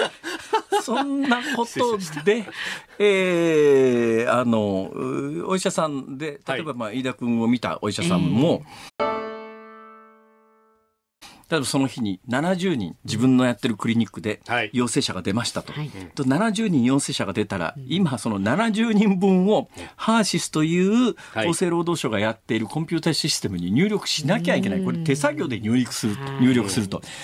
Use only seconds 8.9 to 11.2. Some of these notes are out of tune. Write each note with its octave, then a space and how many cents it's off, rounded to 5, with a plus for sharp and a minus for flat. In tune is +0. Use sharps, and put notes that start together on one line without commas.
A3 +0 A4 +0 D5 +0